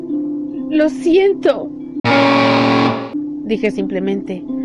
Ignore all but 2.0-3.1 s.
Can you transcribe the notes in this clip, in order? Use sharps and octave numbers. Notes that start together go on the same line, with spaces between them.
A#2 C#4